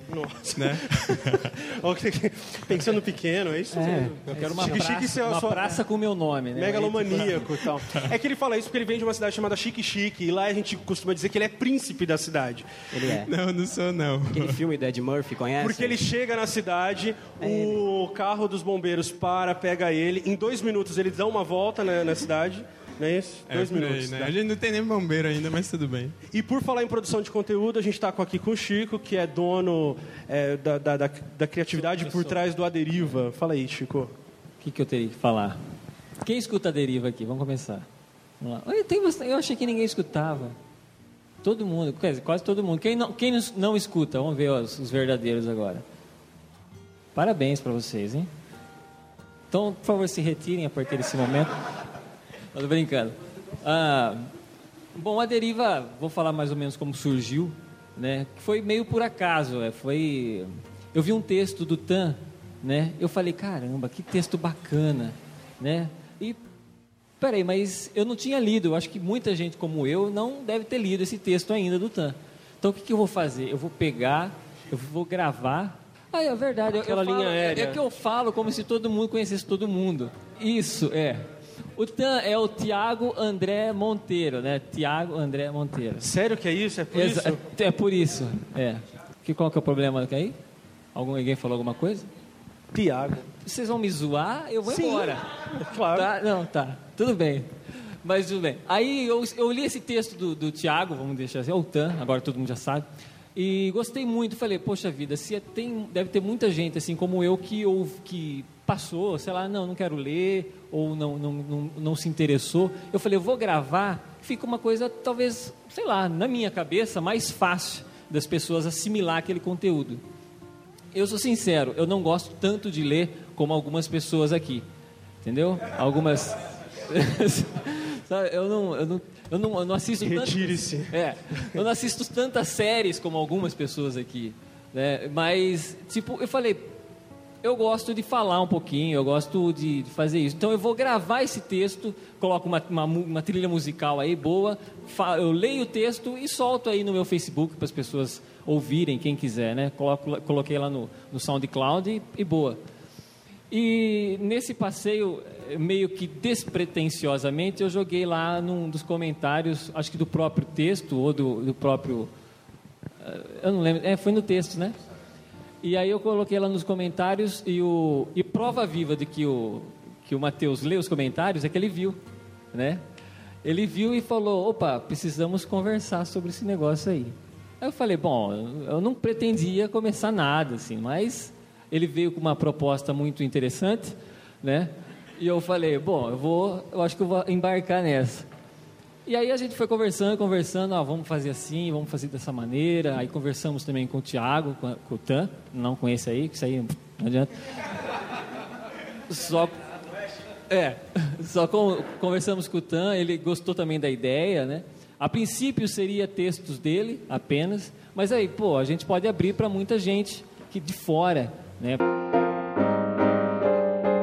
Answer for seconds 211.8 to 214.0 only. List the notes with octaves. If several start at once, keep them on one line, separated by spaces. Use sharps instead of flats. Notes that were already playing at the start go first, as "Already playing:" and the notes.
Already playing: F3 C4 F4 A#4
F3 C4 F4 A#4
G#2 G3 C4 D#4
G#2 G3 C4 D#4
G3 D4 G#4 C5
G3 D4 G#4 C5